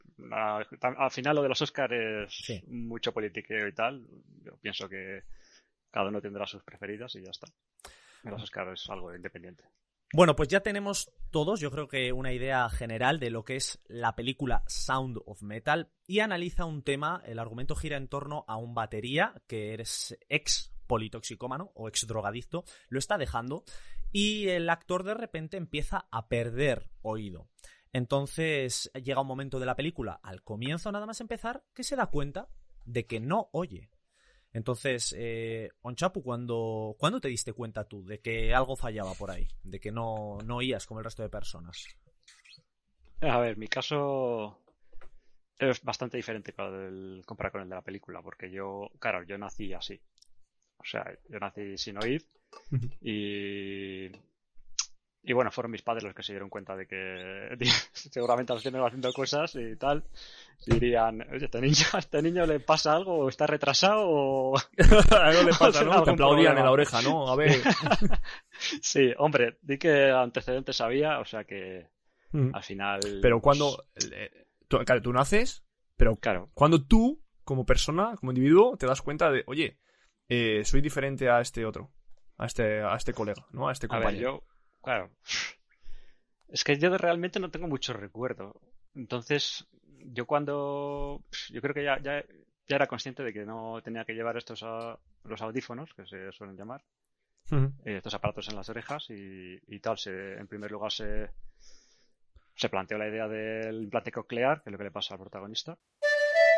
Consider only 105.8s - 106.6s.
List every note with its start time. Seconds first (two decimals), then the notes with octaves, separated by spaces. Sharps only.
106.02 D5
106.18 D5
106.34 E5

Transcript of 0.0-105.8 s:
la- al final lo de los Oscars es Sí. mucho politiqueo y tal. Yo pienso que cada uno tendrá sus preferidas y ya está. Los Oscars es algo independiente. Bueno, pues ya tenemos todos, yo creo que una idea general de lo que es la película Sound of Metal y analiza un tema, el argumento gira en torno a un batería que eres ex politoxicómano o ex drogadicto, lo está dejando y el actor de repente empieza a perder oído. Entonces llega un momento de la película, al comienzo nada más empezar, que se da cuenta de que no oye. Entonces, eh, Onchapu, ¿cuándo, ¿cuándo te diste cuenta tú de que algo fallaba por ahí? De que no, no oías como el resto de personas. A ver, mi caso es bastante diferente con el, comparado con el de la película, porque yo, claro, yo nací así. O sea, yo nací sin oír y, y bueno, fueron mis padres los que se dieron cuenta de que seguramente al tenerlo haciendo cosas y tal, dirían, oye, este niño, a este niño le pasa algo, o está retrasado, o... Algo le pasa, ¿no? Te aplaudían problema. en la oreja, ¿no? A ver. Sí, hombre, di que antecedentes había, o sea que al final... Pero cuando. eh, tú, claro, tú naces, pero Claro, cuando tú, como persona, como individuo, te das cuenta de, oye, eh, soy diferente a este otro, a este, a este colega, ¿no? A este A ver, compañero. yo, claro. Es que yo realmente no tengo mucho recuerdo. Entonces, yo cuando. Yo creo que ya, ya, ya era consciente de que no tenía que llevar estos a- los audífonos, que se suelen llamar, eh, estos aparatos en las orejas y, y tal. Se, en primer lugar se, se planteó la idea del implante coclear, que es lo que le pasa al protagonista,